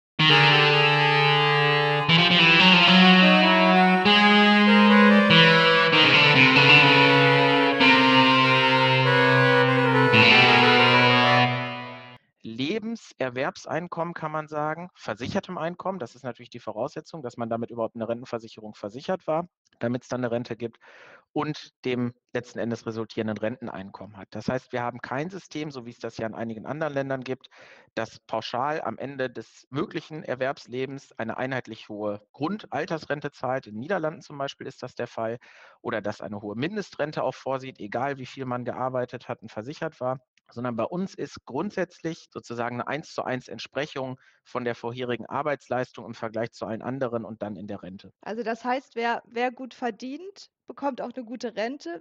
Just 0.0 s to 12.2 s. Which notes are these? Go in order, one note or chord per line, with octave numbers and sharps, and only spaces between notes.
D#3
D3 G#4 A#4
G4 A4
G#4
E3
F3 G4
F3
E3
F#3
F3
F4
F#3
F#4
D#4
E4
F#4
G#3 G#4
A#4 C5
B4 C#5
C5 D5
E3 B4 C#5
D#3 A#4 C5
C#3
D3
A4 B4
C3
C#3 A4 B4
D3
C#3
C#5
C3 A#4 C5
A#4 C5
B4 C#5
C5
B4
A#4
A4 B4
A2
A#2
B2 G4 A4
G#4 A#4
A4 B4
A#4 C5
B4 C#5
C#5 D#5
D5 E5